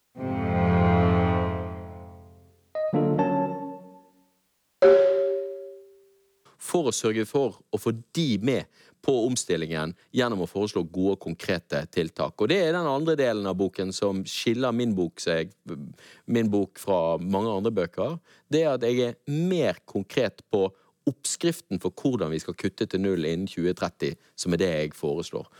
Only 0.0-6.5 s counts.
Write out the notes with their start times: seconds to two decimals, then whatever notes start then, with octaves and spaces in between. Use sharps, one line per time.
0.18 F2 G#2 C3
2.75 D#5
2.93 D3 F#3 A#3 D4 F4 A4
3.18 F#3 C#4 A#4 C#5 A5
4.82 G4 C#5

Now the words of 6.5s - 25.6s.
for å sørge for å få de med på omstillingen gjennom å foreslå gode, konkrete tiltak. Og Det er den andre delen av boken som skiller min bok, seg, min bok fra mange andre bøker. Det er at jeg er mer konkret på oppskriften for hvordan vi skal kutte til null innen 2030, som er det jeg foreslår.